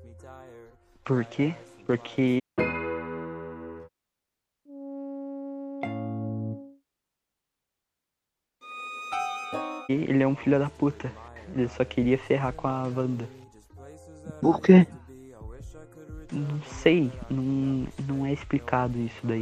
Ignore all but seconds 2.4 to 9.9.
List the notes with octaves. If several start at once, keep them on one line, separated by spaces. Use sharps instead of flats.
E2 B4 C7 D#7
C#4
A2 F5
D#6
F#5 G5 E6
C4 D#4 C#5